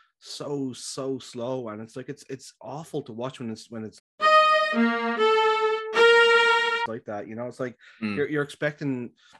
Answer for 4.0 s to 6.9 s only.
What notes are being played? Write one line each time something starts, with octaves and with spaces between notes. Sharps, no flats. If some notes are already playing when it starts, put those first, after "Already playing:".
D#5
A#3
A4
A#4